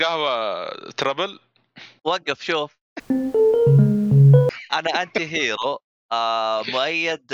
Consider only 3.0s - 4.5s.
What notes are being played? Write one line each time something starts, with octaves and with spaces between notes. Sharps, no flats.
C4
A4
A#4
C#3
G#3
C#3
B4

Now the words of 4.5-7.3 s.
أنا anti hero آه مؤيد